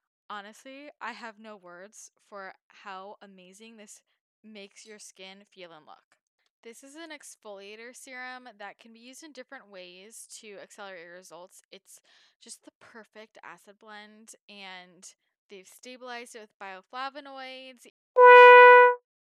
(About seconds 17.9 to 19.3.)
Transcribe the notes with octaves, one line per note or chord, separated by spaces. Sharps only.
B4